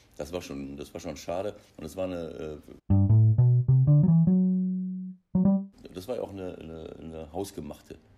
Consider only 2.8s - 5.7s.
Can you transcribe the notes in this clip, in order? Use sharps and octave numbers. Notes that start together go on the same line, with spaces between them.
G2
A2
B2
C3
D3
F#3
E3
F#3
F#3
G3